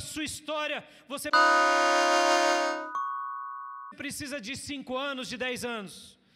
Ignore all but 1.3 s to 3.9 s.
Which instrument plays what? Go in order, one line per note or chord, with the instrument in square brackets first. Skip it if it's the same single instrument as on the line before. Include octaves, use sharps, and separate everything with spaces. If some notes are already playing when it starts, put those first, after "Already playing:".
[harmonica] C#4 D#4 F4 [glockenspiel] B5 D#6 F#6
[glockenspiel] C#6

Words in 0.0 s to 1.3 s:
sua história, você